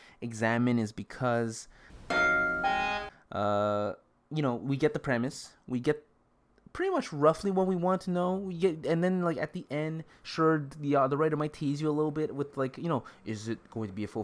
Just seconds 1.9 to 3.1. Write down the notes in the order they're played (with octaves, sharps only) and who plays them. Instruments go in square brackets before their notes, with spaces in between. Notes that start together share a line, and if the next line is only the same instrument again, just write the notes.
[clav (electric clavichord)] F2 F#3 D#4 [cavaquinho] F5
[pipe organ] G#3 D#5 G#5 [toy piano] G5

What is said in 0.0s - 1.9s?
examine is because,